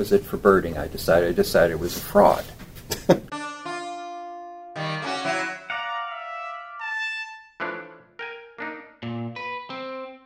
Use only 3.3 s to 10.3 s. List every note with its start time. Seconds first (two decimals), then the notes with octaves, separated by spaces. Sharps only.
3.32 D4
3.65 F4
4.76 D#3 G3
5.02 A#3 C#4 F#4
5.25 F#3 E4
5.70 D5 F5 F#5 A#5
6.10 E5
6.81 A5
7.60 E3 F3 A3 D4 C#5
8.19 A#4 G5 G#5
8.58 A#3 D4 D#4
9.03 A#2
9.36 B4
9.70 C4